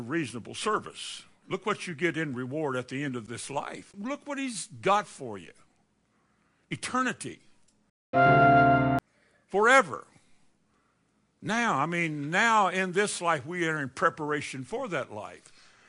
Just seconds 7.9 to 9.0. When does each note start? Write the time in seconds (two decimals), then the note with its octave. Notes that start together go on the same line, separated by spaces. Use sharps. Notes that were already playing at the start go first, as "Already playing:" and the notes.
8.13 C3 C4 F5
8.25 D2 D3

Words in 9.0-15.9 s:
forever. Now, I mean, now in this life, we are in preparation for that life.